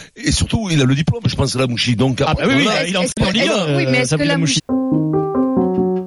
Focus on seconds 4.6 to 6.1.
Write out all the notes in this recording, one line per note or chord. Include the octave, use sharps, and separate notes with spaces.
C4
D#3
G4
C4
F#3
F#3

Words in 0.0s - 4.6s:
Et surtout, il a le diplôme, je pense, la Mouchi. Donc Ah bah oui, oui, voilà. il est en en que- Ligue 1. est-ce- oui, mais est-ce que Sabri la Lamouchi.